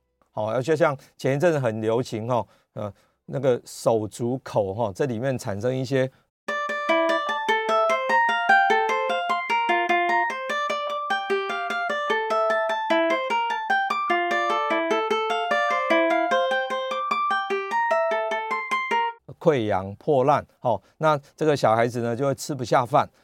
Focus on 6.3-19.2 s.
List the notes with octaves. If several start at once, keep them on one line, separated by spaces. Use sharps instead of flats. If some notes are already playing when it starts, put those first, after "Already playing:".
D5
D5
E4
D5
A5
A4
E5
C5
A#5
F5
G5
A4
C5
F5
C6
A#4
F4
F4
A#5
C5
D5
D5
D6
G5
G4
F5
F5
D5
A4
E5
A5
A5
E4
C5
A#4
A5
G5
D6
F4
D5
A4
E4
A4
A4
F5
D5
C5
E4
F5
C5
G5
C5
D6
D6
G5
G4
A#5
E5
A4
A4
C6
C6
A#4